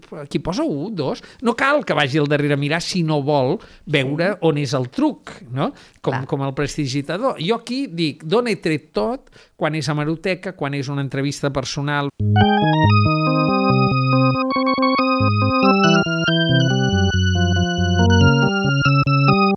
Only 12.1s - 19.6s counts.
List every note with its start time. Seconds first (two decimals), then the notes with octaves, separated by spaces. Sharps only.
12.20 G#2
12.36 F#5
12.41 G#3 G5
12.57 D#3 G#5
12.73 A#5
12.84 G#2
12.90 D#6
13.06 D#3
13.27 C4
13.48 G3
13.70 C3
13.91 C3
14.13 C4
14.35 C4
14.50 C#6
14.56 C4
14.66 C#6
14.78 C4 C#6
14.98 C4 D#6
15.20 G#2
15.42 C4
15.63 G3 E6
15.84 E3 F#6
15.95 F6
16.06 E3
16.28 E3 G6
16.49 C3
16.60 F#6
16.70 G3
16.92 F#2
17.14 F#2
17.35 F3
17.56 F3
17.78 F#2
17.99 A#3
18.10 F#6
18.21 C#3 F6
18.43 G3
18.64 C#3
18.85 C#3 E6
19.06 C#3 E6
19.28 G3 D#6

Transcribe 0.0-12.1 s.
"Però aquí posa un, dos, no cal que vagi al darrere a mirar si no vol veure on és el truc, no? com, Clar. com el prestidigitador. Jo aquí dic, d'on he tret tot, quan és hemeroteca, quan és una entrevista personal